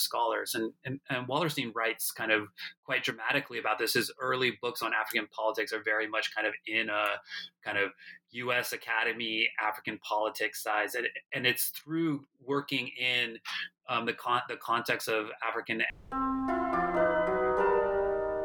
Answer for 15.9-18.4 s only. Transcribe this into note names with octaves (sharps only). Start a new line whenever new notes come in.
C4
E4 F4
F3 E4 D6
D#4 B4
F#3
G3 A#4 F#5 A5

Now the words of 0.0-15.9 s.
scholars. And, and and Wallerstein writes kind of quite dramatically about this. His early books on African politics are very much kind of in a kind of U.S. Academy African politics size, and, and it's through working in um, the con- the context of African